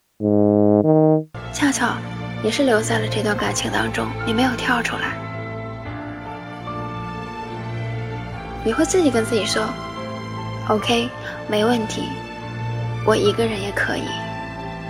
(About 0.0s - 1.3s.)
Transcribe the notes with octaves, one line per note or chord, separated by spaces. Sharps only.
G#2
D#3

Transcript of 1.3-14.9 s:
恰巧。也是留在了这段感情当中，你没有跳出来。你会自己跟自己说：“OK，没问题，我一个人也可以。”